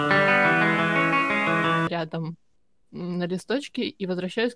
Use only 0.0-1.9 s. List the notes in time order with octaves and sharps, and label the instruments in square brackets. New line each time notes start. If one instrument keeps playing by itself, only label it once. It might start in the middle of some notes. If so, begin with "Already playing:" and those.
Already playing: [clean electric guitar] D3
G3
B3
E3
G#3
E3
C#4
C#4
G#3
E3
E3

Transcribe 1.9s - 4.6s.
рядом на листочке и возвращаюсь